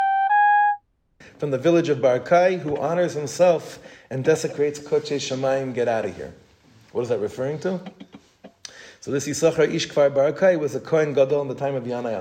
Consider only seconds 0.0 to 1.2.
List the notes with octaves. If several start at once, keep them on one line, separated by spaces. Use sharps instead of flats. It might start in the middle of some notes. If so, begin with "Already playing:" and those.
Already playing: G5
G#5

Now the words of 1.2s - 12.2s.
from the village of Barakai who honors himself and desecrates kodshe shamayim, get out of here. What is that referring to? So this Yisachar ish kfar barakai was a kohen gadol in the time of Yanai